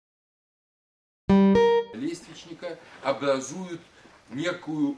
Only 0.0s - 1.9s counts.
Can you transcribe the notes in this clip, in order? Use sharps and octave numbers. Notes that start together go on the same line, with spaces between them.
G3
A#4